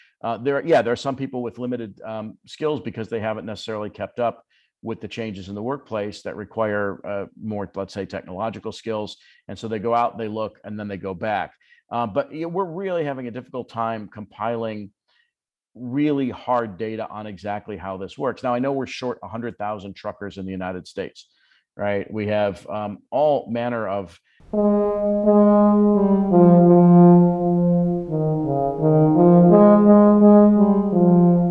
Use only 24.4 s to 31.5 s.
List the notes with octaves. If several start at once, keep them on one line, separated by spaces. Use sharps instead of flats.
G#3
G#3
G3
F3
F3
F3
D#3
C#3
D#3
F3
G#3
G#3
G#3
G3
F3